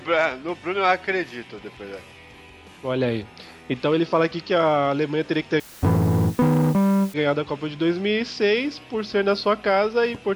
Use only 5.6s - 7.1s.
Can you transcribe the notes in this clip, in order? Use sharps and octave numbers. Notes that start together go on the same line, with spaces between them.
F#2 A2 E3
D#3 B3
G3